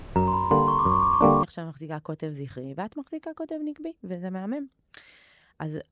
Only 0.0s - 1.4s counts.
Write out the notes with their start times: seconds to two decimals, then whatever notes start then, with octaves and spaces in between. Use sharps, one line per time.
0.16 F#2 A#5
0.28 C6
0.33 B5
0.51 D3 G3 A#3 D4 C6
0.68 C#6
0.79 D6
0.85 F#2
0.92 C#6
1.03 D6
1.13 C#6
1.21 D3 G3 A#3 D4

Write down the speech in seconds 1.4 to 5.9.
עכשיו מחזיקה כותב זכרי, ואת מחזיקה כותב נקבי, וזה מהמם. אז